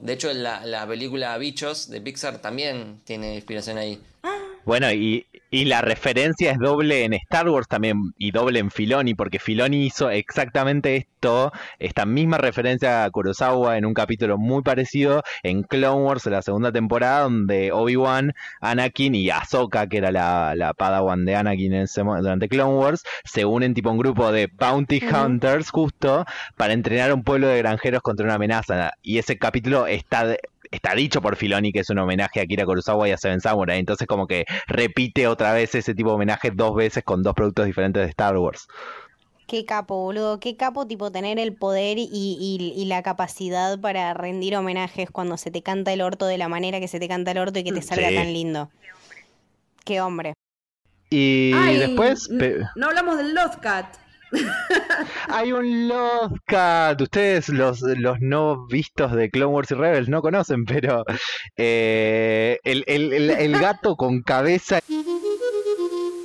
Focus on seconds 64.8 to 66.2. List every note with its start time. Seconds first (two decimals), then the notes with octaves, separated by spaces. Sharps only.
64.89 D#4
65.06 F4
65.23 G#4
65.40 B4
65.52 G#4
65.64 G#4
65.78 F4
65.90 F4